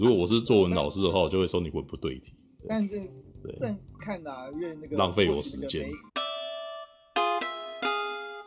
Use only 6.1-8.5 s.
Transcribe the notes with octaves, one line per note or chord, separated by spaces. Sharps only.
D5 E5
F4 G#4
E5
G#4 F5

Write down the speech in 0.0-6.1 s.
如果我是作文老师的话，我就会说你文不对题。但是这样看啊，因为那个浪费我时间。